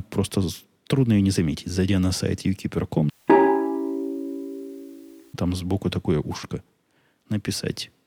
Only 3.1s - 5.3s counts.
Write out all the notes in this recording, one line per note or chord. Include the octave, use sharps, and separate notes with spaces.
C#4 E4 G4 G#5 A#5